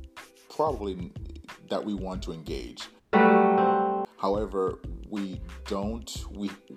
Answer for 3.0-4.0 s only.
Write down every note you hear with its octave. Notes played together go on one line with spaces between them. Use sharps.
F#3 G3 A3 B4
C4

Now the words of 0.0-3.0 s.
probably that we want to engage.